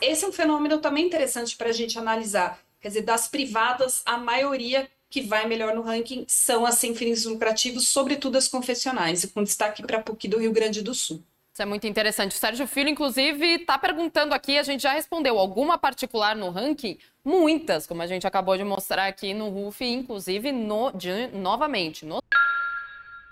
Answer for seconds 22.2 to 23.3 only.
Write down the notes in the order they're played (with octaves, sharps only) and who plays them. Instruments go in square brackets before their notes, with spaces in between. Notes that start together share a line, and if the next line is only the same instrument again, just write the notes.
[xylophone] F6 G#6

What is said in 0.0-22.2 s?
Esse é um fenômeno também interessante para a gente analisar. Quer dizer, das privadas, a maioria que vai melhor no ranking são as sem fins lucrativos, sobretudo as confessionais, com destaque para a PUC do Rio Grande do Sul. Isso é muito interessante. O Sérgio Filho, inclusive, está perguntando aqui, a gente já respondeu, alguma particular no ranking? Muitas, como a gente acabou de mostrar aqui no RUF, inclusive, no, de, novamente, no